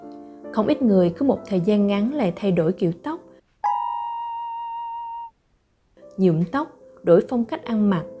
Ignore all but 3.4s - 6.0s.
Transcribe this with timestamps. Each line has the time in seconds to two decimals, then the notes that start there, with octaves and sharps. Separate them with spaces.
3.64 G#5 A#5 B5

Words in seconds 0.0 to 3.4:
Không ít người cứ một thời gian ngắn lại thay đổi kiểu tóc,